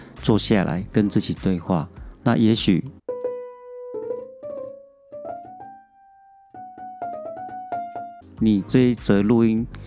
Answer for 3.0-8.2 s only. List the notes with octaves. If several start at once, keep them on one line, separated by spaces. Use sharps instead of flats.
B4
B4
A4
A#4
B4
C5
D5
C#5
C5
C#5
D5
E5
F5
F#5
G5
F#5
F#5
F5
D#5
E5
F#5
F#5
F5
F5